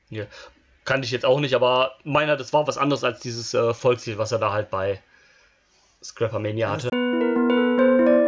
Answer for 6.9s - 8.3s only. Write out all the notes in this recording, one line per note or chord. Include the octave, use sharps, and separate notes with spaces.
B3 B4
E4
A#4
B3
B4
A4
B3 C5
E4
D5